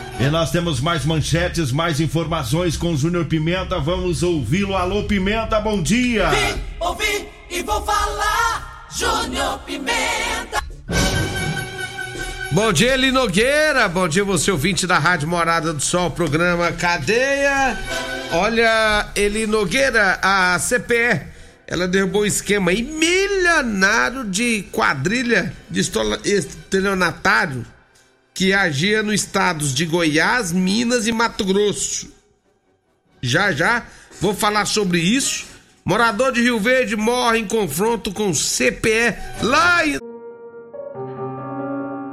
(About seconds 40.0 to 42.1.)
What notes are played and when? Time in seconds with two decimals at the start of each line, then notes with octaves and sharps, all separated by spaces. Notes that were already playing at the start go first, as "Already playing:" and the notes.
Already playing: A#3 A#4
40.10 A#4
40.31 A#4
40.53 A#4
40.74 C#5
40.95 C3
41.17 C3
41.38 C#4
41.59 C#4
41.80 C#4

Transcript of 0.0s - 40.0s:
E nós temos mais manchetes, mais informações com Júnior Pimenta. Vamos ouvi-lo. Alô, Pimenta, bom dia. Vim, ouvi e vou falar. Júnior Pimenta. Bom dia, Eli Nogueira. Bom dia, você ouvinte da Rádio Morada do Sol, programa Cadeia. Olha, Eli Nogueira, a CPE, ela derrubou um esquema aí milionário de quadrilha de estelionatário que agia nos estados de Goiás, Minas e Mato Grosso. Já já vou falar sobre isso. Morador de Rio Verde morre em confronto com CPE lá